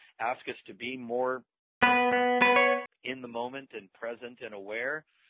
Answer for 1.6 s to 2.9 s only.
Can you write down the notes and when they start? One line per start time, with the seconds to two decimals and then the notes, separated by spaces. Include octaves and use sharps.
1.83 B3 B4
2.13 B3
2.41 B3 B4
2.56 C#5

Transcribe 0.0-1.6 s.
ask us to be more